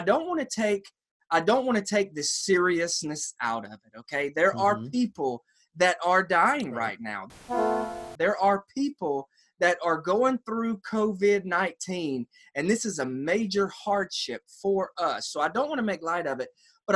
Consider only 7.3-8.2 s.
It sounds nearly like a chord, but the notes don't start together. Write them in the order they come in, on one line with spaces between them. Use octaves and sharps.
B3 F4 A3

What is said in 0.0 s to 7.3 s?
don't want to take I don't want to take the seriousness out of it. Okay, there mm-hmm. are people that are dying right. right now.